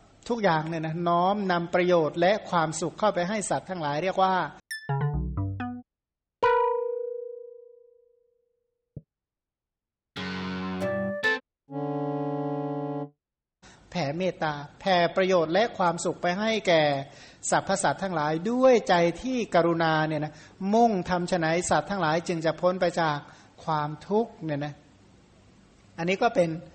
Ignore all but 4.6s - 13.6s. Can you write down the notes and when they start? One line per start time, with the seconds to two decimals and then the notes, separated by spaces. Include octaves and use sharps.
4.71 A6
4.89 C#3
5.01 D3
5.14 B1
5.37 G2
5.60 B3
6.43 A#4 B4
10.17 F#2 C#3
10.81 G2 B2 E4 D5
11.24 C4 A4 B4 C5
11.70 D3 C#4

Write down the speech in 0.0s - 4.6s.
ทุกอย่างเนี่ยนะน้อมนำประโยชน์และความสุขเข้าไปให้สัตว์ทั้งหลายเรียกว่า